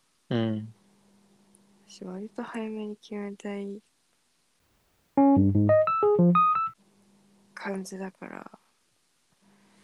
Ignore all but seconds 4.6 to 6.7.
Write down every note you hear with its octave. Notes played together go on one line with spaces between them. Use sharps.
C#4
G2
G#2
D#5
E6
G#4
F3
D#6
E6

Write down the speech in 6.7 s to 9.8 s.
感じだから。